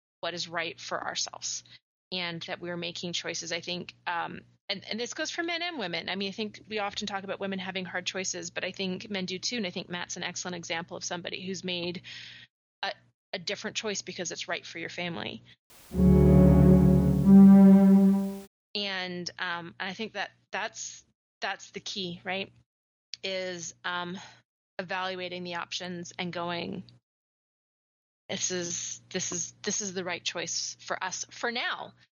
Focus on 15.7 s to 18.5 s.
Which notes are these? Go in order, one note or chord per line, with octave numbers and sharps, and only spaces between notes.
D2 C#3 F#3
G3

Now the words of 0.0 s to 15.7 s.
what is right for ourselves and that we're making choices. I think, um, and, and this goes for men and women. I mean, I think we often talk about women having hard choices, but I think men do too. And I think Matt's an excellent example of somebody who's made a different choice because it's right for your family.